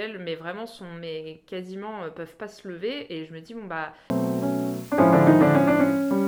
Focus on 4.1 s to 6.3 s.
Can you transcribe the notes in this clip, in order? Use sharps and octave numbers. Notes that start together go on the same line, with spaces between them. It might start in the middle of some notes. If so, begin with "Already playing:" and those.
Already playing: B2 F#3 A3 C4
C#4
D4
A2 F3 G#3 C#4
D3 D4
D#3 D#4
D3 D4
C#4
D4
C#4
G3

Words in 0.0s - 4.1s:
elles, mais vraiment sont, mais quasiment euh, peuvent pas se lever. Et je me dis, bon, bah